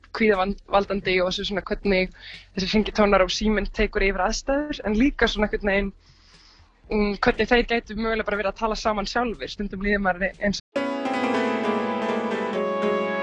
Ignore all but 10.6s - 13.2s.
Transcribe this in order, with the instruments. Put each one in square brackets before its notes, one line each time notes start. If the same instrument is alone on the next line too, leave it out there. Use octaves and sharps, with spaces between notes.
[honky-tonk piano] B3 C#4 [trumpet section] E4 G#4 B4
[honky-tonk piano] C4
B3
A#3 C4
A3 B3
G#3 A#3
A3
G#3 A#3
G3 A3
[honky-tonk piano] F#3 G#3 [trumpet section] C#4 E4 G#4 C#5
[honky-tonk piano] F#3 G#3